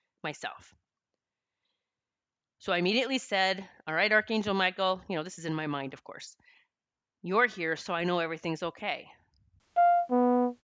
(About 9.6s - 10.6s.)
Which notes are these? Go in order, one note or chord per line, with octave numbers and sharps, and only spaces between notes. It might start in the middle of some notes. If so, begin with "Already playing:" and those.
F5
B3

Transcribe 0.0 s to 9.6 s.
myself. So I immediately said, All right, Archangel Michael, you know, this is in my mind, of course. You're here, so I know everything's okay.